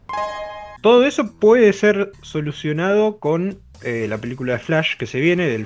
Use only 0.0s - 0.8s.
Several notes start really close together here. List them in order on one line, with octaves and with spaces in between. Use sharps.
C6 G#5 D#5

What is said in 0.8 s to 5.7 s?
Todo eso puede ser solucionado con eh, la película de Flash que se viene, del